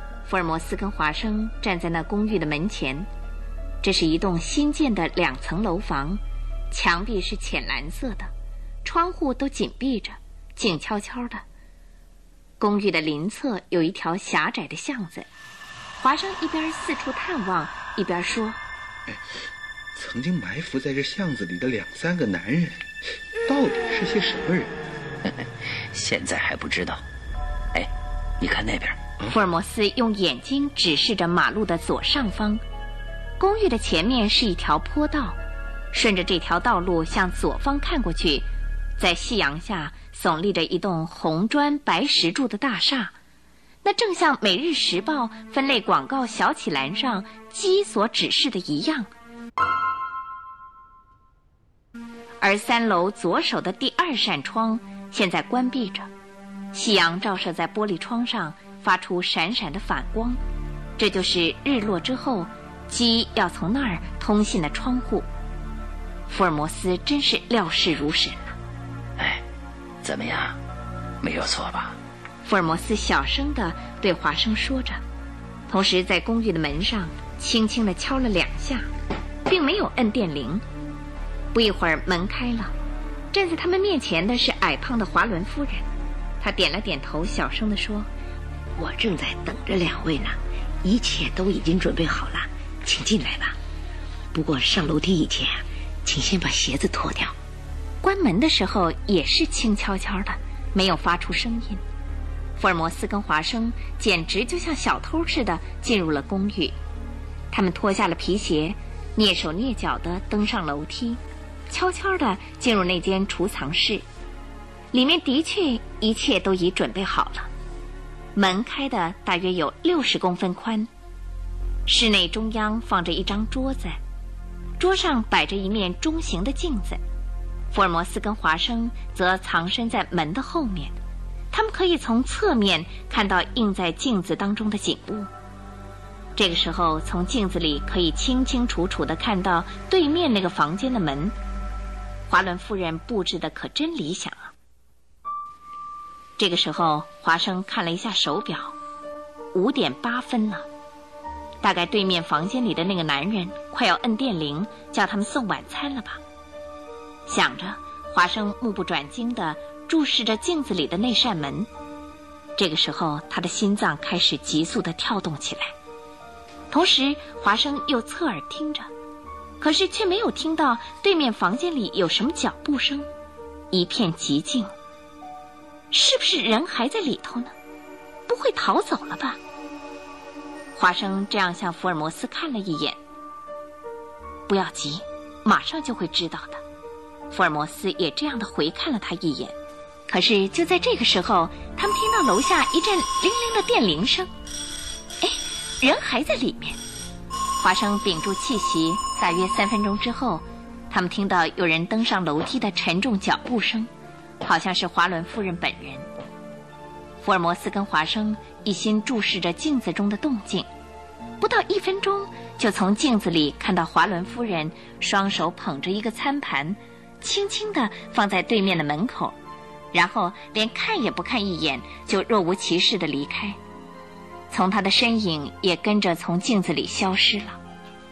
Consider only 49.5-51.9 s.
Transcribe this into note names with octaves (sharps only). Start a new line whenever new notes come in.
C6 E6 F6